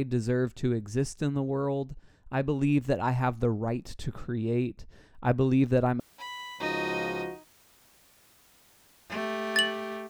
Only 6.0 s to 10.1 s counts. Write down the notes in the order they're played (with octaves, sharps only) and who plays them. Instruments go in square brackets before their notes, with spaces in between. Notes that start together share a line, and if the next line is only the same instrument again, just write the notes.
[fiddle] B5
[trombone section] C#2 F3 F#4 [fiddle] D#4 D#5
[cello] A3 G4
[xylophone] A6 F#7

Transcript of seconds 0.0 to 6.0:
deserve to exist in the world. I believe that I have the right to create. I believe that I'm